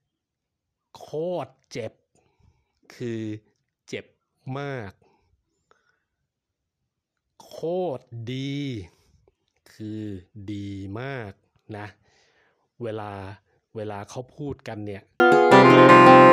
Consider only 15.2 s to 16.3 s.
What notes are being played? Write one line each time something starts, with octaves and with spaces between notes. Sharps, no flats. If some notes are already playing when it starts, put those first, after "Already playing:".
Already playing: B3 F4
G#4
C3 G3
F3
D#4
F3
F3 G3
C4